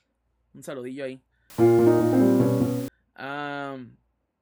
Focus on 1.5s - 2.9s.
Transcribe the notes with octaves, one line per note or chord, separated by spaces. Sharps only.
A#2 F4
A#2
D#4
A#2
C4
G3
B2 C#4
B2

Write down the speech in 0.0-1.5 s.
Un saludillo ahí.